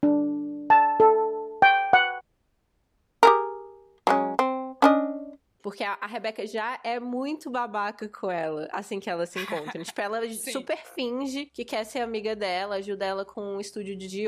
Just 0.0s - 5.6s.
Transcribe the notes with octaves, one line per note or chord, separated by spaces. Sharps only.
D4
A5
A4
G5
F#5
G4 G#4 A#4
F#3 G#3 C#4
C4
C#4 D4 D#5